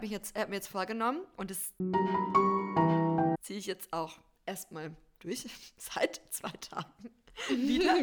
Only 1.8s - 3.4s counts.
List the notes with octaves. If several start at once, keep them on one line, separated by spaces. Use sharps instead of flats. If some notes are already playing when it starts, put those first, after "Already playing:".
Already playing: F#3
G3 A#5
B5
G3 C#6
E3 A#5
E3 G5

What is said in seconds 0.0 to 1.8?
jetzt, er hat mir jetzt vorgenommen und das